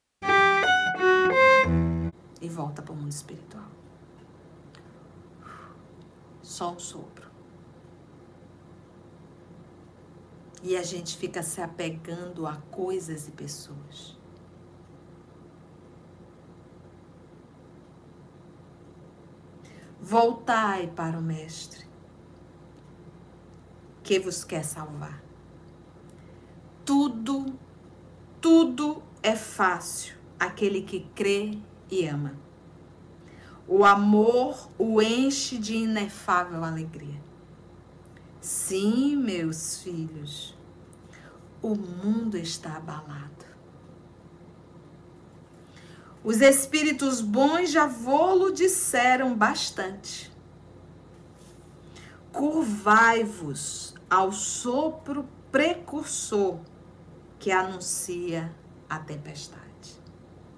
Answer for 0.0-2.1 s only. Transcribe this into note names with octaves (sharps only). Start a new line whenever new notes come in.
G4
F#5
F#4
C5
E2